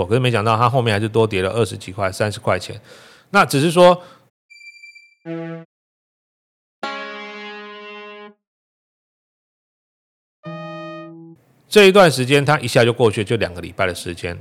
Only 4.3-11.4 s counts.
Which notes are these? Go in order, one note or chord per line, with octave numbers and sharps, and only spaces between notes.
D7
E3
G#3 C#4
E3 D#5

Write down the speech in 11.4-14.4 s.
这一段时间它一下就过去，就两个礼拜的时间。